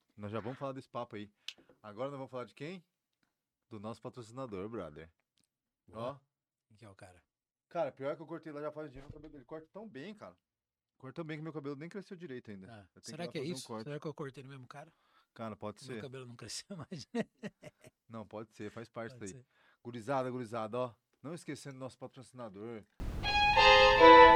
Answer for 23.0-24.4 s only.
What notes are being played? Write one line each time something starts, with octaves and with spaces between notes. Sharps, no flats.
G#5
G#4 C5 A5 A#5
E4 B4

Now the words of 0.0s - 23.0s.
Nós já vamos falar desse papo aí. Agora nós vamos falar de quem? Do nosso patrocinador, brother. Ó. Quem que é o cara? Cara, pior que eu cortei lá já faz dia, meu cabelo dele corta tão bem, cara. Corta tão bem que meu cabelo nem cresceu direito ainda. Ah, será lá que é um isso? corte. será que eu cortei no mesmo cara? Cara, pode Meu ser. cabelo não cresceu mais. Não, pode ser, faz parte Pode daí. ser. Gurizada, gurizada, ó. Não esquecendo nosso patrocinador,